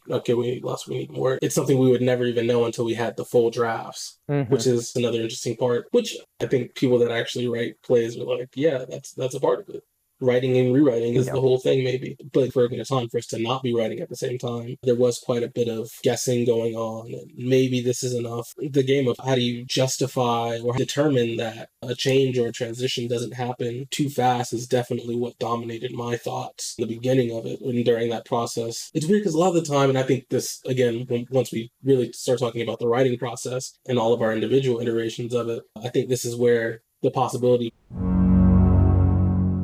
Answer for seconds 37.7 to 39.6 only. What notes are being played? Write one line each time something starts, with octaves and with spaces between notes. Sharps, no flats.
F#1 C2 F#2